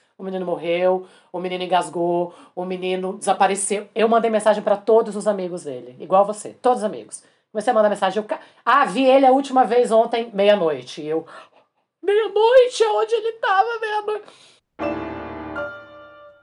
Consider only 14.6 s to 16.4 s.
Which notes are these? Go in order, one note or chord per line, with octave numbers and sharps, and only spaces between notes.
D#1 D#2 A2 D5 E7
D5 F6